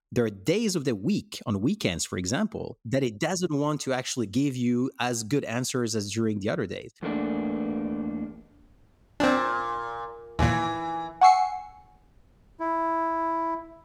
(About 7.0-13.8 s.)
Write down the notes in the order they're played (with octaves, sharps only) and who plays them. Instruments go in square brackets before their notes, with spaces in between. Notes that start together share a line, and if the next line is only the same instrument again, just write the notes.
[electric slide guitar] E2 A3 A#3 D4
[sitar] A#2 [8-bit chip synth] C4 D4
[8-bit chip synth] D#2 A#2 [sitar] E3
[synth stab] F#5 G#5 C#6 E6 C7 C#7
[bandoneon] E4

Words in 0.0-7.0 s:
There are days of the week, on weekends, for example, that it doesn't want to actually give you as good answers as during the other days.